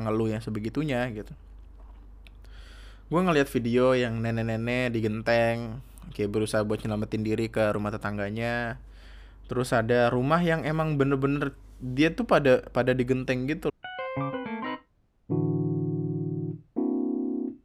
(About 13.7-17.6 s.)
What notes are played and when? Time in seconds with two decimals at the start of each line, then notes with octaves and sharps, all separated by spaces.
13.84 F#5
13.99 C5
14.17 C#3 D6
14.33 C4 B4
14.46 A3 A#3
14.62 C4 D#4 B4 C6 E6
15.29 A2 D3 E3 D4 E4 F#4
16.76 A#3 C4 D4 E4 F#4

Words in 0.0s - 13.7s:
ngeluh yang sebegitunya gitu. Gue ngeliat video yang nenek-nenek di genteng kayak berusaha buat nyelamatin diri ke rumah tetangganya. Terus ada rumah yang emang bener-bener dia tuh pada pada digenteng gitu